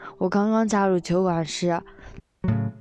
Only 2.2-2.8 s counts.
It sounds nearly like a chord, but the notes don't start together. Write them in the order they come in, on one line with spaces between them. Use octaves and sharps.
F#3 A2 C#3